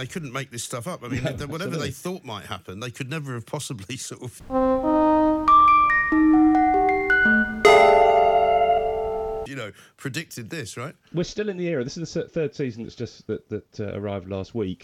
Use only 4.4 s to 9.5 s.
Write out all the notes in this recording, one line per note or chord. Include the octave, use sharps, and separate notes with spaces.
C4
D#4
D6
D7
A#6
D#4
F#5
F#5
G4
C7
F#6
A3
G3 G#4 A4 E5 F5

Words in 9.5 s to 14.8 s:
you know, predicted this, right? We're still in the era. This is the third season that's just that that uh, arrived last week.